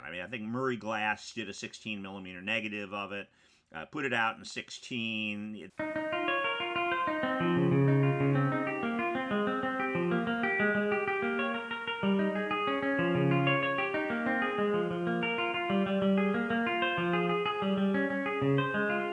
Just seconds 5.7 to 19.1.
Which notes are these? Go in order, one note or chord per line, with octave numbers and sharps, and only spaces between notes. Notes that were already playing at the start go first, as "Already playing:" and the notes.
D#4
D#4
F4
C#5
A#4
F4
F4
C5
D#4
C4
F3
C#3
C#3
D#4
F4
C#3
C4
D#4
G4
A#3
F4
C4
G#3
C4
C4
G4
F3
A#3
A#3
G4
G#3
G#3
G4
G4
A#3
C#5
A#4
A#4
A#4
G3
D#4
G#4
G#4
C#4
C#4
F3
C#3
F4
C#5
C#5
G4
D#4
A#3
C4
G#4
G#3
F3
F3
A#3
A#4
F4
F4
G3
G3
G3
G#4
A#3
A#3
F4
C5
F3
G#4
G#4
G#4
G3
G3
C#4
C#4
G#4
C#3
C5
G#3
F4